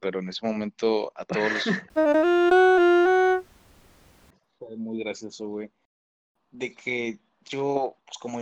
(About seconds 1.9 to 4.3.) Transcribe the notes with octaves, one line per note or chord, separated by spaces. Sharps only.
D#4
D4
D#4
F4
F#4
F4
F#4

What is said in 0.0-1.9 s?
pero en ese momento a todos les